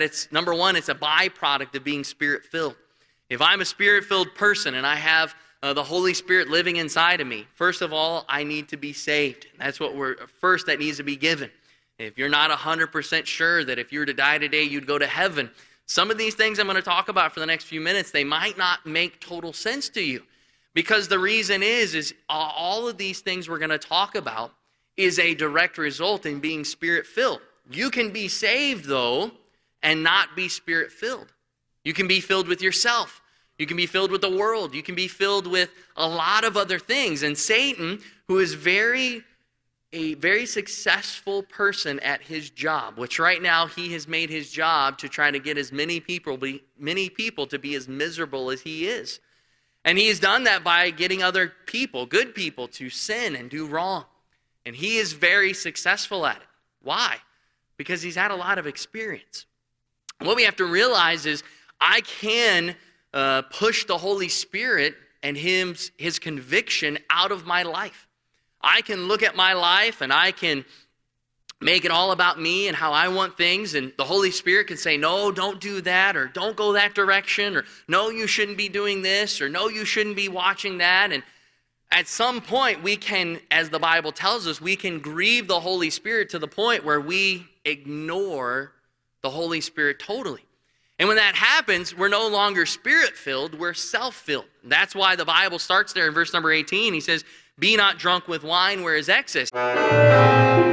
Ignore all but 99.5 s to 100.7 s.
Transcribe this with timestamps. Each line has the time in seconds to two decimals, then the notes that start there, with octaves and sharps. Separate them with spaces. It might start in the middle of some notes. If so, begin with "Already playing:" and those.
99.53 B2
99.73 D#2 A3 D4
99.91 A#2
100.10 E2 B2 C4
100.57 F4